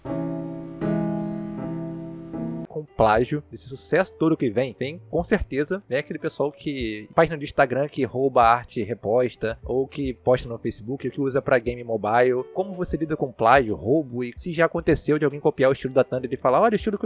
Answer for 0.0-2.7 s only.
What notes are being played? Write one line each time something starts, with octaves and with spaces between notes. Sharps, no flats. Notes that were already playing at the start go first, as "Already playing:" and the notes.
C3 E3 C#4
C3 E3 G#3
C3 E3
C3 E3 A#3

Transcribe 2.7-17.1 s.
com plágio, esse sucesso todo que vem? Tem, com certeza, vem aquele pessoal que, página de Instagram que rouba arte arte reposta, ou que posta no Facebook, ou que usa para game mobile. Como você lida com plágio, roubo e se já aconteceu de alguém copiar o estilo da Thunder e falar, olha o estilo que